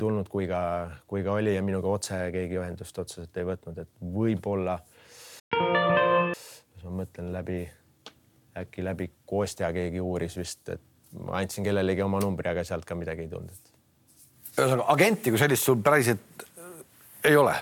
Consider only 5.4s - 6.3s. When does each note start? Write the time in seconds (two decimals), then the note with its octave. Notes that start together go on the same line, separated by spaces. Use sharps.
5.53 A#4
5.60 F3
5.75 D5
5.90 F3
5.97 C5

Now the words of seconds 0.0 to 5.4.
tulnud, kui ka, kui ka oli ja minuga otse keegi ühendust otseselt ei võtnud, et võib-olla äh,